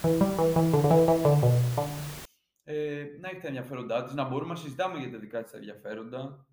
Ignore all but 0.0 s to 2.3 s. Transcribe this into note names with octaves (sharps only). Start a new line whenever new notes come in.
E3
G3
E3
E3
D3
D3
E3
E3
D3
B2
D3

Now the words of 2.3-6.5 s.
Ε, να έχει τα ενδιαφέροντά της, να μπορούμε να συζητάμε για τα δικά της τα ενδιαφέροντα.